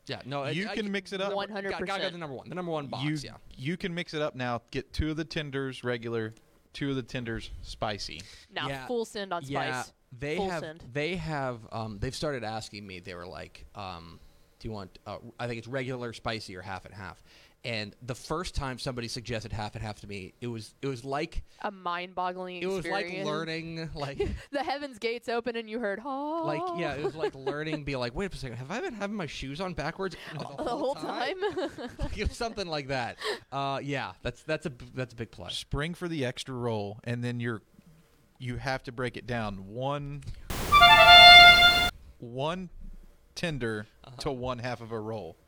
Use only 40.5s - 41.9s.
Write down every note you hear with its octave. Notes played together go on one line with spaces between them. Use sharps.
D6
F5
A5
E5
F5